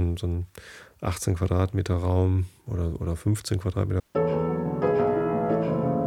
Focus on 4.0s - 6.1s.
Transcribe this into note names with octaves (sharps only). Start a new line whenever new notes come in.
E2 A4 C#5
E2
F#3
D3
B1 G#4 B4
B1
E3
A2
E3 A4 C#5
F#1
C#3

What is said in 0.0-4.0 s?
ein, so ein 18 Quadratmeter Raum oder, oder 15 Quadratmeter